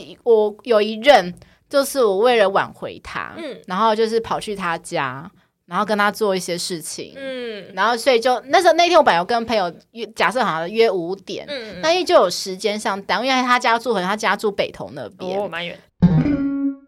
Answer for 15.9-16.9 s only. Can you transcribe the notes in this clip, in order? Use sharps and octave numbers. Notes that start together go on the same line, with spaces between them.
F3
D#3
B3
D4
C#4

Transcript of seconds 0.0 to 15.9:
我有一任，就是我为了挽回他，然后就是跑去他家。然后跟他做一些事情，嗯，然后所以就那时候那天我本来有跟朋友约，假设好像约五点，嗯，那因为就有时间上单，因为他家住，可能他家住北投那边，哦，蛮远。